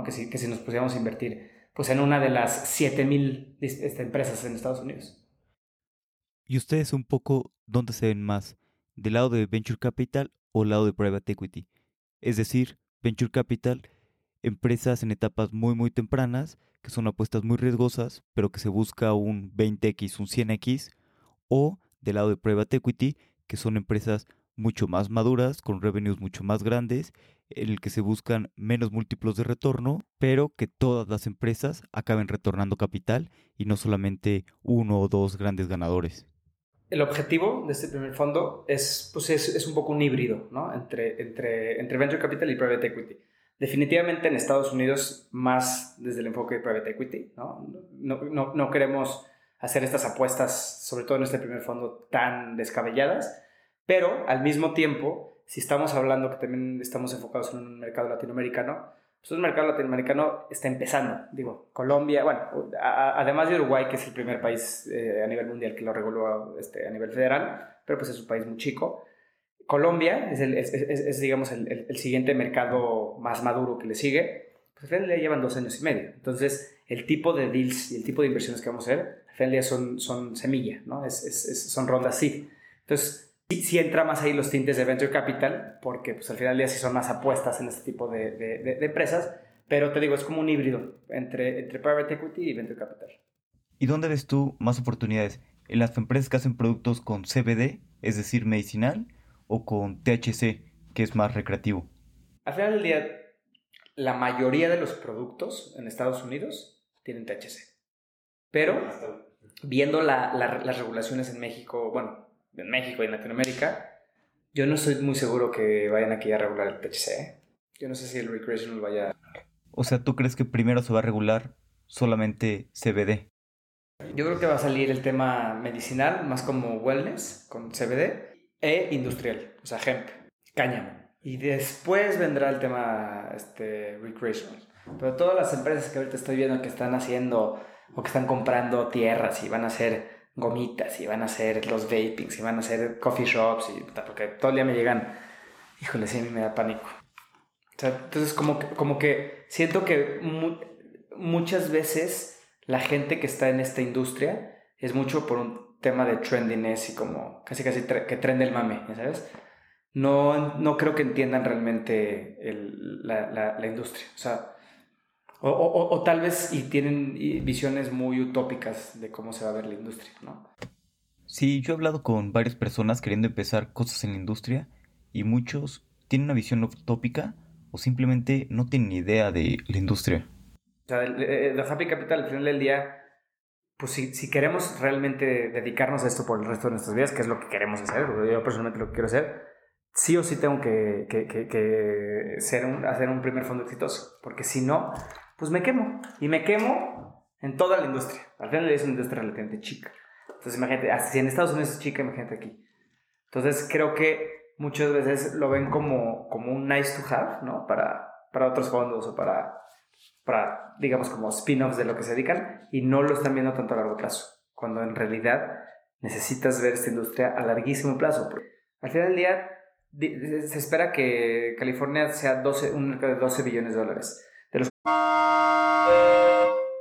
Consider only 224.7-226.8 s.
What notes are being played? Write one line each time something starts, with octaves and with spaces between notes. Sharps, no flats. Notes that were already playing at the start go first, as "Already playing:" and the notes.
D#4 F5 C#6
C5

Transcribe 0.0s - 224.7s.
Que si, que si nos pusiéramos a invertir pues en una de las 7000 este, empresas en Estados Unidos. ¿Y ustedes un poco dónde se ven más? ¿Del lado de Venture Capital o lado de Private Equity? Es decir, Venture Capital, empresas en etapas muy muy tempranas, que son apuestas muy riesgosas, pero que se busca un 20x, un 100x, o del lado de Private Equity, que son empresas mucho más maduras, con revenues mucho más grandes, en el que se buscan menos múltiplos de retorno, pero que todas las empresas acaben retornando capital y no solamente uno o dos grandes ganadores. El objetivo de este primer fondo es, pues es, un poco un híbrido ¿no? entre, entre, entre Venture Capital y Private Equity. Definitivamente en Estados Unidos más desde el enfoque de Private Equity. No, no, no, queremos hacer estas apuestas, sobre todo en este primer fondo, tan descabelladas pero al mismo tiempo, si estamos hablando que también estamos enfocados en un mercado latinoamericano, pues el mercado latinoamericano está empezando. Digo, Colombia, bueno, además de Uruguay, que es el primer país eh, a nivel mundial que lo reguló este, a nivel federal, pero pues es un país muy chico. Colombia es, el, digamos, el, siguiente mercado más maduro que le sigue. Pues final le llevan dos años y medio. Entonces, el tipo de deals y el tipo de inversiones que vamos a hacer, al son, son semilla, ¿no? Es, son rondas seed. Entonces, sí, entra más ahí los tintes de venture capital, porque pues al final del día sí son más apuestas en este tipo de, de, empresas, pero te digo, es como un híbrido entre, entre private equity y venture capital. ¿Y dónde ves tú más oportunidades? ¿En las empresas que hacen productos con CBD, es decir, medicinal, o con THC, que es más recreativo? Al final del día, la mayoría de los productos en Estados Unidos tienen THC. Pero viendo la, las regulaciones en México, bueno, en México y en Latinoamérica, yo no estoy muy seguro que vayan aquí a regular el THC. ¿eh? Yo no sé si el recreational vaya... O sea, ¿tú crees que primero se va a regular solamente CBD? Yo creo que va a salir el tema medicinal, más como wellness, con CBD, e industrial, o sea, hemp, cáñamo. Y después vendrá el tema este, recreational. Pero todas las empresas que ahorita estoy viendo que están haciendo o que están comprando tierras y van a hacer gomitas y van a ser los vapings y van a ser coffee shops y porque todo el día me llegan, híjole, sí, a mí me da pánico. O sea, entonces como que, como que siento que muchas veces la gente que está en esta industria es mucho por un tema de trendiness y como casi casi que trende el mame, ¿ya sabes? no, no creo que entiendan realmente la, la, industria. O sea, o, o, o, tal vez y tienen visiones muy utópicas de cómo se va a ver la industria, ¿no? Sí, yo he hablado con varias personas queriendo empezar cosas en la industria y muchos tienen una visión utópica o simplemente no tienen idea de la industria. O sea, el, Happy Capital al final del día, pues si, si, queremos realmente dedicarnos a esto por el resto de nuestras vidas, que es lo que queremos hacer, yo personalmente lo que quiero hacer, sí o sí tengo que, que, que, ser un, hacer un primer fondo exitoso, porque si no, pues me quemo. Y me quemo en toda la industria. Al final es una industria relativamente chica. Entonces imagínate, si en Estados Unidos es chica, imagínate aquí. Entonces creo que muchas veces lo ven como, como un nice to have, ¿no? Para, para otros fondos o para, para, digamos, como spin-offs de lo que se dedican y no lo están viendo tanto a largo plazo, cuando en realidad necesitas ver esta industria a larguísimo plazo. Al final del día se espera que California sea 12, un mercado de 12 billones de dólares, de los